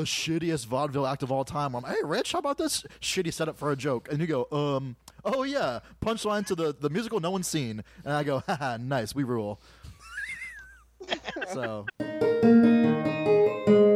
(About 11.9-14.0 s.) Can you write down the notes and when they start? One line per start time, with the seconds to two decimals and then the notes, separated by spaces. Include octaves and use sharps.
12.00 D#4
12.21 A#4
12.43 A#3
12.63 D#4
12.84 D#3
13.05 D#4
13.26 G#4
13.46 C5
13.67 G#3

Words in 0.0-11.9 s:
shittiest vaudeville act of all time, I'm hey Rich, how about this shitty setup for a joke? And you go, um, oh yeah, punchline to the the musical no one's seen, and I go, haha, nice, we rule. so